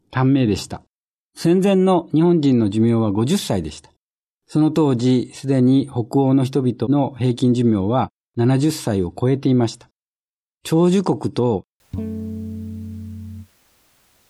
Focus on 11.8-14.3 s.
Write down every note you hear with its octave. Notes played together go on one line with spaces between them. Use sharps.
F#2 A3